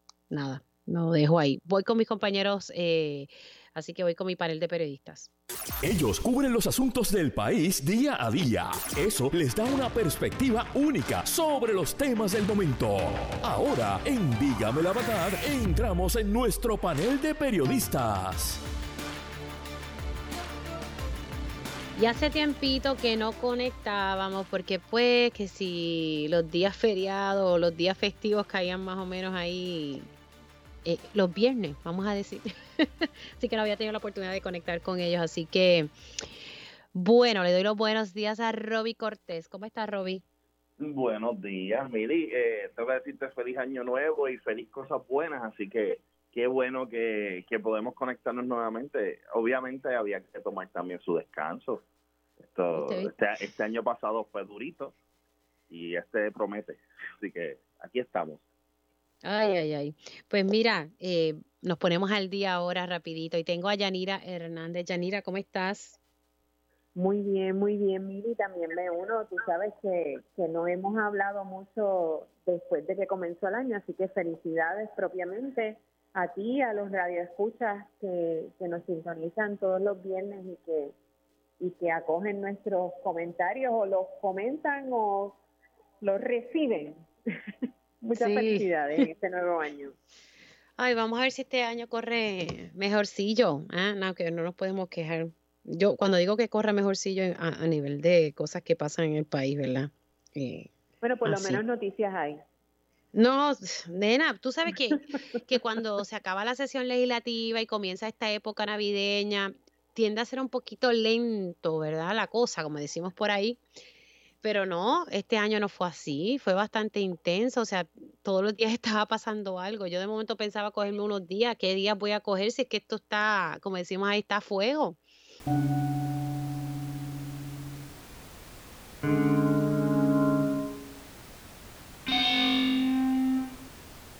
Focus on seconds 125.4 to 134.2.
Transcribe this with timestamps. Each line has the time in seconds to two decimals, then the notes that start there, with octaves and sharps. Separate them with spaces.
125.47 C#3 D4 F#5
129.03 D3 G#3 C#4
132.08 C4 F#5